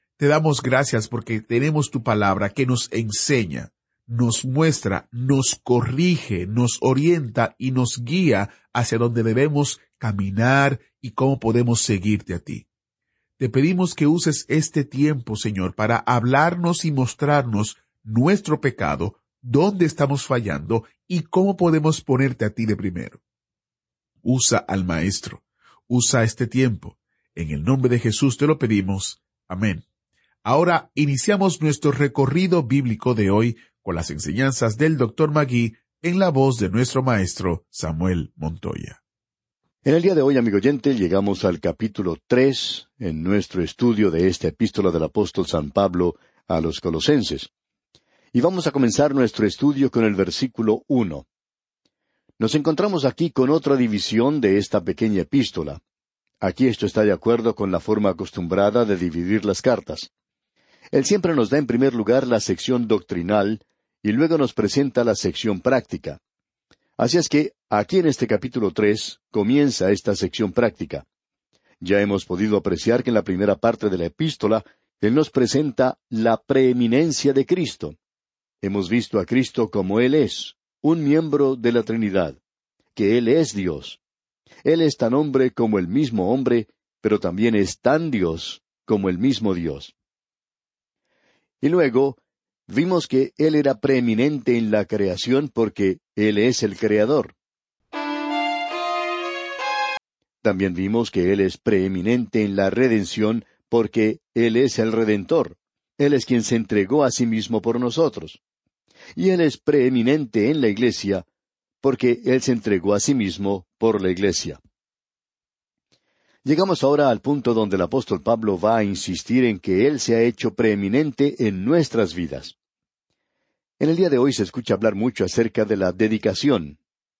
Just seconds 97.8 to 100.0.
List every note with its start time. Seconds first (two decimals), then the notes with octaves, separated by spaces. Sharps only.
97.93 D4 E4
98.29 F5
98.68 F4 D#5
99.22 C#5
99.58 C5 G#5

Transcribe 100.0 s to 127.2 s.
También vimos que Él es preeminente en la redención porque Él es el Redentor. Él es quien se entregó a sí mismo por nosotros. Y Él es preeminente en la Iglesia porque Él se entregó a sí mismo por la Iglesia. Llegamos ahora al punto donde el apóstol Pablo va a insistir en que Él se ha hecho preeminente en nuestras vidas. En el día de hoy se escucha hablar mucho acerca de la dedicación.